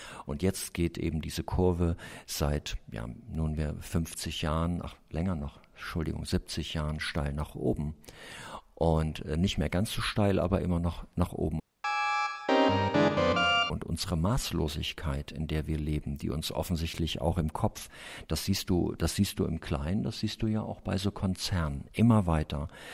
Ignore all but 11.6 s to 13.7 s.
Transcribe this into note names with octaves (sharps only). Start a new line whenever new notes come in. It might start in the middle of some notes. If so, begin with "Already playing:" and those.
G#5 D6 E6
C4 C#4 D#4 G4 A#4
G2 A#4
D3 E3 G#3 D4
F2 B3 C5 D5
F5 D6 F6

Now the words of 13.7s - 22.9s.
Und unsere Maßlosigkeit, in der wir leben, die uns offensichtlich auch im Kopf, das siehst du, das siehst du im Kleinen, das siehst du ja auch bei so Konzernen, immer weiter.